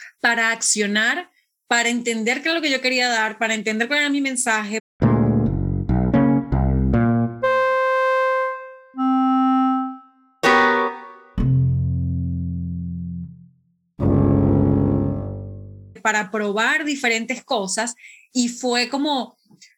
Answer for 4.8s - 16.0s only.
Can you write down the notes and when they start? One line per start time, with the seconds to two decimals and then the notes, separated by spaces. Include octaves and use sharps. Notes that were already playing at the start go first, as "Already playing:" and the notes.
5.02 D2 A#2 G#3
5.46 F#1
5.89 B1
6.14 C#3 A#3 C#4
6.52 C2
6.94 A#2
7.44 C5
8.97 C4
10.43 B3 F#4 G4 A#4 C#5
11.38 F2 C3
14.00 G1 C#2